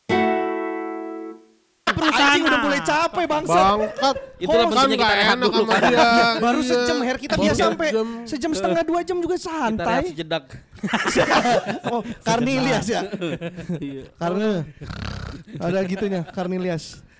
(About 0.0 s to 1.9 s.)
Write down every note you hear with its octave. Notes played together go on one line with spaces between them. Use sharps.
A3 E4 F#4 F#5